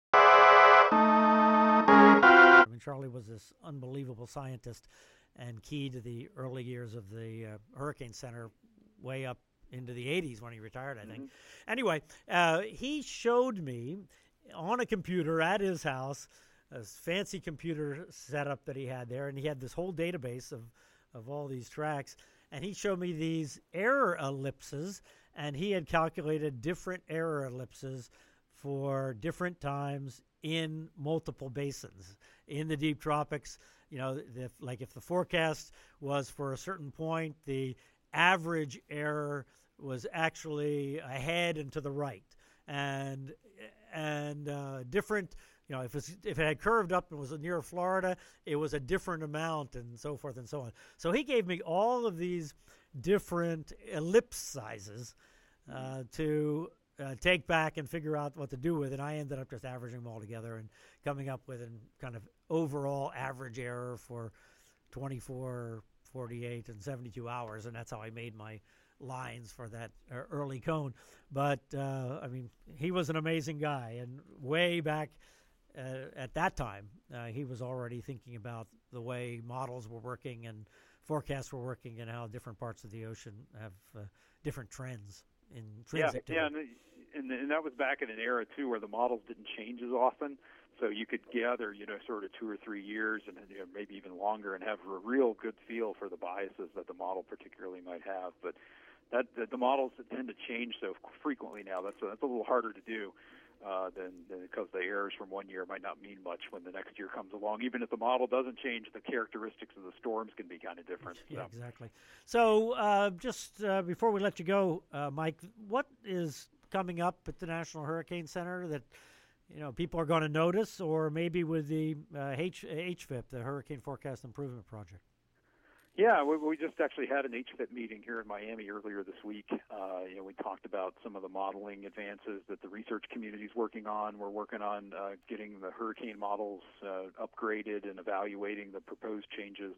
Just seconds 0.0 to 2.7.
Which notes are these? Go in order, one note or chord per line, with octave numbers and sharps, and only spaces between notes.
G#4 B4 C5 D5 E5 F#5
A3 D#4
G#3 C#4 G#4 A#4
C4 F4 F#4 B4 F5 G5